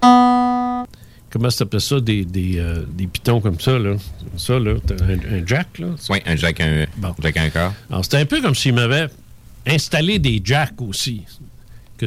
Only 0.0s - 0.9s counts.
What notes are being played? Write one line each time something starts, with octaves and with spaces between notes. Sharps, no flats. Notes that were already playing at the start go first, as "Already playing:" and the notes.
B3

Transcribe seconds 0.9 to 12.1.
comment ça s'appelle ça, des, des, euh, des pitons comme ça, là. Ça, là, un, un jack, là? Oui, un jack, un, jack un. Alors, c'était un peu comme s'il m'avait installé des jacks aussi. Que